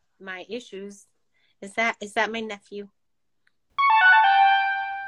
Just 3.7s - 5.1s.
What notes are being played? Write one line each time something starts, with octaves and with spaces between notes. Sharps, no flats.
C#6
A5
F#5
A5
G5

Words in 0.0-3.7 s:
my issues. Is that is that my nephew?